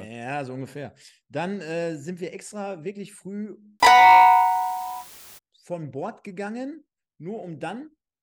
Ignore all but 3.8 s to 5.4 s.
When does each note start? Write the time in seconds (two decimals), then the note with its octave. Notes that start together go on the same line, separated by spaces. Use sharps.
3.83 F#5 A#5 B5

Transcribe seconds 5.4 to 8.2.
von Bord gegangen, nur um dann,